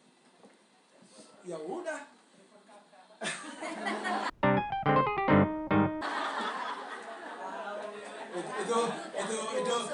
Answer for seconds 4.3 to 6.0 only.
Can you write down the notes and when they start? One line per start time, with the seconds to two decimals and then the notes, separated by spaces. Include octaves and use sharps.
4.43 C3 G3 D4 A#5
4.57 G#5
4.72 G5
4.86 D3 G#3 C4 G5
4.96 C5
5.07 G#4
5.18 G4
5.28 G2 D3 G3 C4 D#4
5.71 G#2 D#3 G3 D#4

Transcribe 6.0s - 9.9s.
Itu, itu itu itu